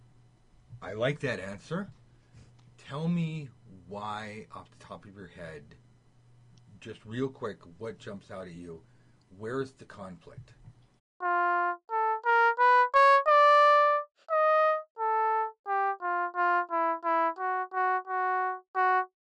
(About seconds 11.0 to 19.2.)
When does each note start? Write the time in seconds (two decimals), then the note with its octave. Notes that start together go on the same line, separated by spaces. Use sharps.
11.23 F4
11.91 A4
12.25 A#4
12.59 B4
12.94 C#5
13.28 D5
14.31 D#5
14.99 A4
15.67 G4
16.02 F4
16.36 F4
16.71 E4
17.04 E4
17.39 F#4
17.74 F#4
18.07 F#4
18.76 F#4